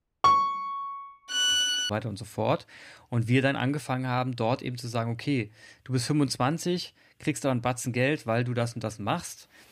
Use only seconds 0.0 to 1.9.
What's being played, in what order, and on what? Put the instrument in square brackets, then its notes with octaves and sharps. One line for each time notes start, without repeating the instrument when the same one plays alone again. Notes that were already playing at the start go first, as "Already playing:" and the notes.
[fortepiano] C#6
[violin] F#6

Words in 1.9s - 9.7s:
weiter und so fort. Und wir dann angefangen haben, dort eben zu sagen, okay, du bist 25, kriegst aber einen Batzen Geld, weil du das und das machst.